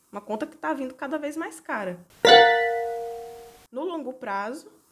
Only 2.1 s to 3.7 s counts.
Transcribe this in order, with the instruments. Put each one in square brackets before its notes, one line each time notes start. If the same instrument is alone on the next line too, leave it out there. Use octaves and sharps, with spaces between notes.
[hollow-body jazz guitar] A#4 F5 F#5 [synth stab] F#6 A6 B6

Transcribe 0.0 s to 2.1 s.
Uma conta que está vindo cada vez mais cara.